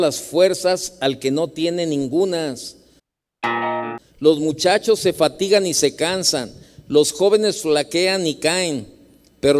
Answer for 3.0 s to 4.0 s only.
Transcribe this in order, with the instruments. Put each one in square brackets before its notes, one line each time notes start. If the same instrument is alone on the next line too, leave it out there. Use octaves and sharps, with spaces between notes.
[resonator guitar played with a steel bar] A#2 [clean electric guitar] G3 B3 G#5
[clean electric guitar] D#5 F#5 A#5
D2 D3